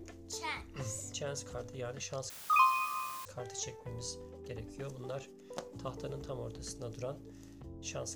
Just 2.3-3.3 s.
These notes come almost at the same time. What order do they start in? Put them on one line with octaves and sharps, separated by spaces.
D#6 D6 D#7 C6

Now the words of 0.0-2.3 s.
Chance. Chance kartı yani şans